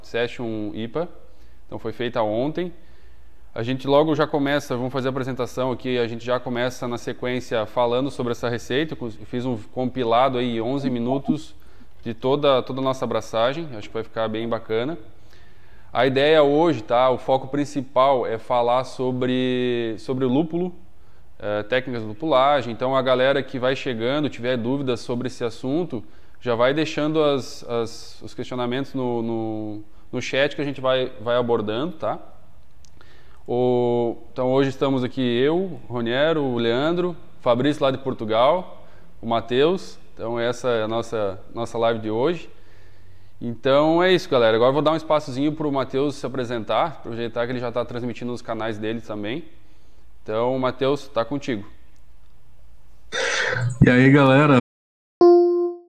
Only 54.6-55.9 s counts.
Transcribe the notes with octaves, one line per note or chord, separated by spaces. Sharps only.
F4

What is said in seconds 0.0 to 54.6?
Session IPA. Então foi feita ontem. A gente logo já começa, vamos fazer a apresentação aqui, a gente já começa na sequência falando sobre essa receita. Eu fiz um compilado aí 11 minutos de toda toda a nossa abraçagem, acho que vai ficar bem bacana. A ideia hoje, tá? O foco principal é falar sobre sobre o lúpulo, é, técnicas de lupulagem. Então, a galera que vai chegando, tiver dúvidas sobre esse assunto, já vai deixando as, as, os questionamentos no, no, no, chat que a gente vai, vai abordando, tá? O, então, hoje estamos aqui eu, o Roniero, o Leandro, o Fabrício lá de Portugal, o Matheus. Então, essa é a nossa, nossa live de hoje. Então é isso, galera. Agora vou dar um espaçozinho para o Matheus se apresentar, aproveitar que ele já está transmitindo nos canais dele também. Então, Matheus, está contigo. E aí, galera,